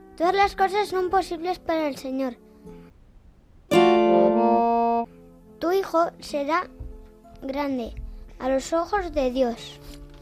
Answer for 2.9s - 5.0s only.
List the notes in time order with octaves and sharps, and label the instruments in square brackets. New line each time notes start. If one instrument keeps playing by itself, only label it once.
[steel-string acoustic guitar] A3 F4 D5 [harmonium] F#4
[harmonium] F3 G3
A#3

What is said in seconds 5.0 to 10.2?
Tu hijo será grande a los ojos de Dios.